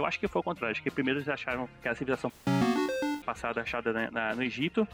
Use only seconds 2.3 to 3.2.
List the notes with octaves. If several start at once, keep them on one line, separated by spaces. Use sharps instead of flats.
C3 F#3 C#4
A#3 B3 F#4
D4 F#4
C5
D4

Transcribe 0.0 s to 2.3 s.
Eu acho que foi o contrário, acho que primeiro eles acharam que era a civilização